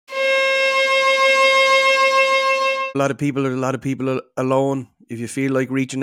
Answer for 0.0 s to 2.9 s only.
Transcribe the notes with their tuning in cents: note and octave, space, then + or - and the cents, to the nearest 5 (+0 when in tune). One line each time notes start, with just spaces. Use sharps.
C5 +40